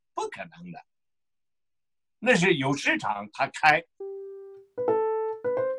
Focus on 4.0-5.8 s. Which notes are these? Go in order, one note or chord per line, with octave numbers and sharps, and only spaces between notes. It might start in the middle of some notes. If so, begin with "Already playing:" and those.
Already playing: G4
B4
A4
B4
C5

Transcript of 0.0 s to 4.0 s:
不可能的。那是有市场他开，